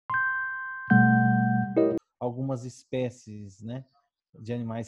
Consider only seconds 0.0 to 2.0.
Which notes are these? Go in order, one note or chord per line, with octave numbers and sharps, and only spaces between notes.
C6 G6
B2 G3 A3 F#5 G6
E4 G4 A#4 C#5 D#5